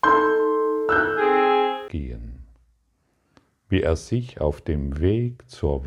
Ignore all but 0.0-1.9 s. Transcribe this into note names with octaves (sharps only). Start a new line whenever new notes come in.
D#4 A4 C6 G6
E6 F#6 G6
C4 G#4